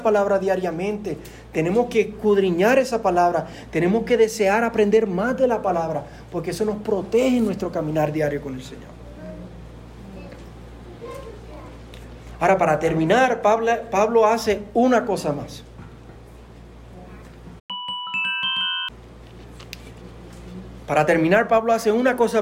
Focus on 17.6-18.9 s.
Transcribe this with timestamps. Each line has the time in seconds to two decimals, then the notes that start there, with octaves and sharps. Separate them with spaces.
17.70 B5 F#7
17.88 B5 F#7
18.07 E6
18.14 E7
18.24 G6 F#7
18.42 C6 G7
18.56 G7
18.61 F#6 F#7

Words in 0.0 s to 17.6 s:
palabra diariamente. Tenemos que escudriñar esa palabra. Tenemos que desear aprender más de la palabra. Porque eso nos protege en nuestro caminar diario con el Señor. Ahora, para terminar, Pablo, Pablo hace una cosa más.